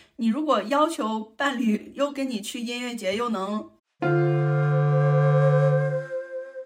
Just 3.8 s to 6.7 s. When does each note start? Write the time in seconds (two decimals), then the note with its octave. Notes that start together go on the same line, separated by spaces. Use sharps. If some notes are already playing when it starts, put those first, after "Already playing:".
4.02 D3 F4 C5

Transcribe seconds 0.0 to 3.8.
你如果要求伴侣又跟你去音乐节，又能。